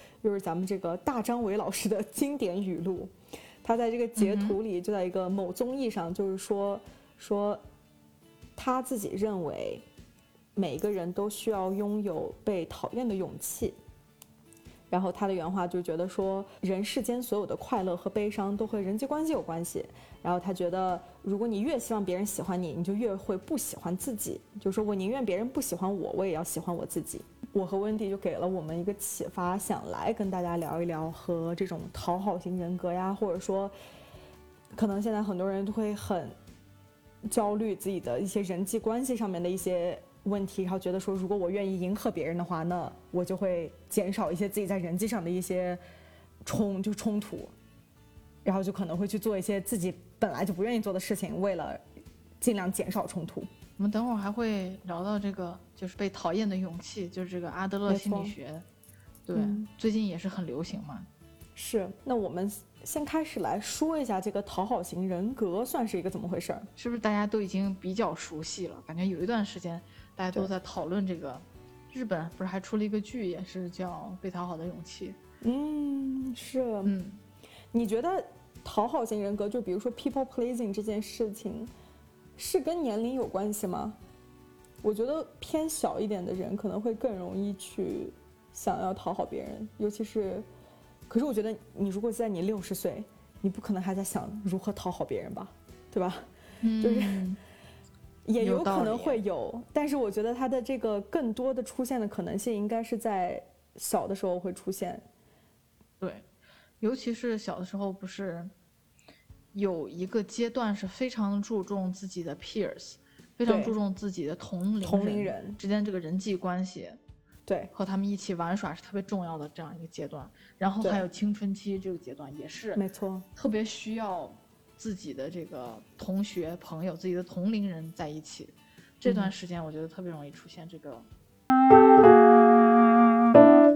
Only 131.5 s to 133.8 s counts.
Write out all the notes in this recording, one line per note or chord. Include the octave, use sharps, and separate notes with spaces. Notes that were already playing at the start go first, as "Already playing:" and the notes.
Already playing: C4
G4 A4
A4
A#3 F#4 G#4
A#3 D4 E4
B3